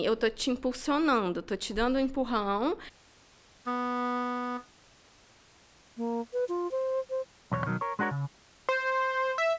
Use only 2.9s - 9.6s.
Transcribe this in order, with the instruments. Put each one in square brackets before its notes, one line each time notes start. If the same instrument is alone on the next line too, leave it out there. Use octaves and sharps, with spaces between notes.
[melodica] B3
[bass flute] A#3
B4
F4
C5
C5
[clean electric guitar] B1 E2 C#5
B2 D#3 F3 F#3
A#4 C#5
G#3 D4 F#4 A#4 C#5
C#3
[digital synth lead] C5
E5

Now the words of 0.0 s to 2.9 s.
eu tô te impulsionando, tô te dando um empurrão